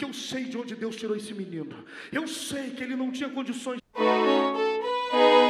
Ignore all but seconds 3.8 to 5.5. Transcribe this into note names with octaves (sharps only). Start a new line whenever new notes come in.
A3 D#4 F#4 A4 B4
C#4 C#5
A4
B4
B3 D#4 G#4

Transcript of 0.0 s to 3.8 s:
eu sei de onde Deus tirou esse menino, eu sei que ele não tinha condições